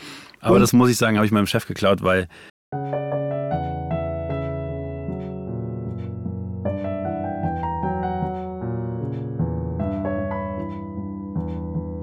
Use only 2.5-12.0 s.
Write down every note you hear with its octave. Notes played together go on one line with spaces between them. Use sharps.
C#3 F#5
D5
C#3 D5
E5
E2 F#5
E2 E5
C#3 E5
C#3
F#3
A#2
F#2
F#2
G2 D5
E5
E3 F#5
G5
E2 G5
A#5
F#3 G5
F#5
F#3
A#2
C#3
E2
G2 E5
C#5
G2
B5
E3
G2
E2
E2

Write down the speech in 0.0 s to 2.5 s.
Aber und? das muss ich sagen, habe ich meinem Chef geklaut, weil